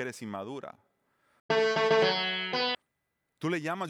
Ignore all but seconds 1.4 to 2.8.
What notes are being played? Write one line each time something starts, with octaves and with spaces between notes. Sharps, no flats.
A3
A3
A3
F#3
B3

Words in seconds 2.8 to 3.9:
Tú le llamas